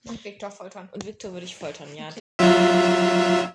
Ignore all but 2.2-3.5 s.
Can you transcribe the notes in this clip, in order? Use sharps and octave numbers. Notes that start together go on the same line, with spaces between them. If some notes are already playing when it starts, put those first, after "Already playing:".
F#3 F4 E5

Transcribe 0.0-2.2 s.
Und Victor foltern. Und Victor würde ich foltern, ja, Okay.